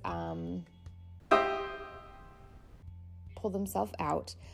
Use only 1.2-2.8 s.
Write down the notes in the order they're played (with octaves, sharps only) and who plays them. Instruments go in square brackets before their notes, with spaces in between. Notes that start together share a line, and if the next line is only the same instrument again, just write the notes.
[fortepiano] G4 C5 D#5 E5 D#6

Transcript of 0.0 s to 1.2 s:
Um,